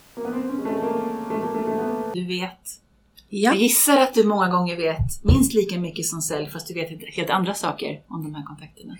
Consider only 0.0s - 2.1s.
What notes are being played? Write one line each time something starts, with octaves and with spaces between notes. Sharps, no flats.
A#3
B3
C4
C#4
G#3
A3
A#3
A3
A#3
A3
A3
B3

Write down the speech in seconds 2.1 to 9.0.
du vet. Ja, Jag gissar att du många gånger vet minst lika mycket som sälj, fast du vet helt- helt andra saker om de här kontakterna.